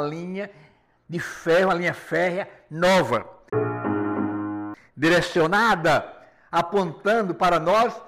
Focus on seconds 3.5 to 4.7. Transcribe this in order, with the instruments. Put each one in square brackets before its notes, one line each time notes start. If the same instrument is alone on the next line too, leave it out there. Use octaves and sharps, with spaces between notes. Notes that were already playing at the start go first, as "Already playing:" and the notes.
[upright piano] A#1
G#2
G#2